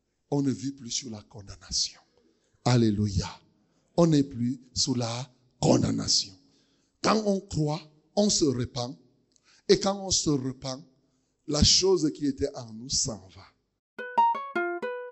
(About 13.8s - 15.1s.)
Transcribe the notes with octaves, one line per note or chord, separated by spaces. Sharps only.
B4
A#5
C#5
F4
B4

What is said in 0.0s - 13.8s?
on ne vit plus sur la condamnation. Alléluia. On n'est plus sous la condamnation. Quand on croit, on se répand. Et quand on se répand, la chose qui était en nous s'en va.